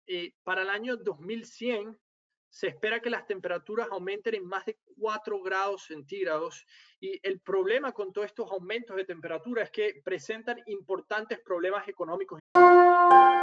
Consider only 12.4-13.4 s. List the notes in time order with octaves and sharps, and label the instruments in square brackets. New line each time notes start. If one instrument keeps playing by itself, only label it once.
[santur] F4
G5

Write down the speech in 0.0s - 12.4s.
eh, para el año 2100, se espera que las temperaturas aumenten en más de 4 grados centígrados. Y el problema con todos estos aumentos de temperatura es que presentan importantes problemas económicos